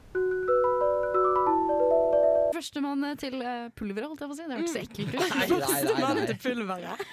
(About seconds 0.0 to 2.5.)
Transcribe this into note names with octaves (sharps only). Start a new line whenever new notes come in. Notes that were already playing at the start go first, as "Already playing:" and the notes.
F#4 F#6
F#6
F#6
B4 E6
B5
D5 B5
F#6
F#4 E6
D6
B5
E4 A5
D5
B4
E5
D5
E5
D5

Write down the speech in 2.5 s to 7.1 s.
Førstemann til eh, pulveret, holdt jeg på å si. Det hørtes så ekkelt ut. Nei, nei, nei, til pulveret.